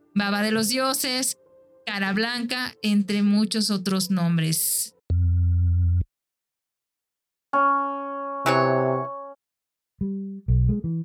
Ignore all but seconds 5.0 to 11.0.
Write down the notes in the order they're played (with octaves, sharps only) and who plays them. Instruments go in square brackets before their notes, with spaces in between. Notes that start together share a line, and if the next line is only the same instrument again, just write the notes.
[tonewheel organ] F2
[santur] C#4
[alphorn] C3 [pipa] E3 F#3 C#5
[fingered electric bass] G3
B1
G#3
E3